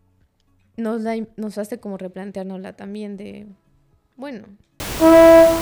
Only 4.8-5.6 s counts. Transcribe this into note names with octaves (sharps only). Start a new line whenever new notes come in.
E4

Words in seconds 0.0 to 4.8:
nos, da, nos hace como replanteárnosla también de, bueno,